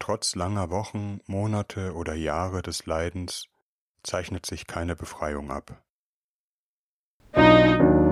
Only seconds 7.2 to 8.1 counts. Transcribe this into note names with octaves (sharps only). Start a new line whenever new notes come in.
B1 B2 F#3 D4 D#4 F4
D#2 D#3 F#3 D4